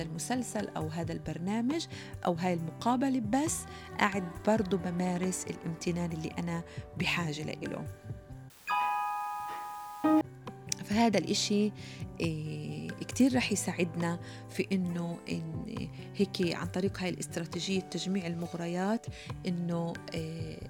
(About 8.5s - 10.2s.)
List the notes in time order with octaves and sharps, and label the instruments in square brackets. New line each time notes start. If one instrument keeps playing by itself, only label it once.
[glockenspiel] G#5 B5 D#6 G#6 D#7
[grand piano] D#4 [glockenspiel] G#5 D#6